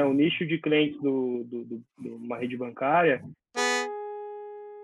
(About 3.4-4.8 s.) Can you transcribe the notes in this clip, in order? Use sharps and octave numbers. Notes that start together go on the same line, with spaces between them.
B3 G#4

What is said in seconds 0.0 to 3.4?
O nicho de clientes do, do, do, de uma rede bancária